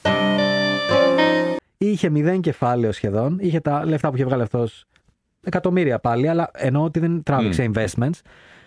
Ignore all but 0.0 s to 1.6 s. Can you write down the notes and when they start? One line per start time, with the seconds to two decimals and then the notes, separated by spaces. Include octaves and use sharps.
0.05 C3 G3 D4 D#5
0.38 D5
0.89 F3 C4 C#4
1.18 D#4